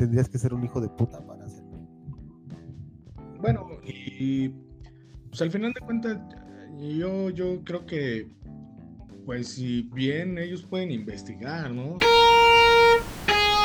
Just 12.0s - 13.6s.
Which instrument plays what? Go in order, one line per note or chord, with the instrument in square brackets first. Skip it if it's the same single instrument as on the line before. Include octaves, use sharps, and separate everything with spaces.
[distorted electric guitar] A#4
G#4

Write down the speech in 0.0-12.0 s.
Tendrías que ser un hijo de puta para hacerlo. Bueno, y pues al final de cuentas, yo, yo creo que pues si bien ellos pueden investigar, ¿no?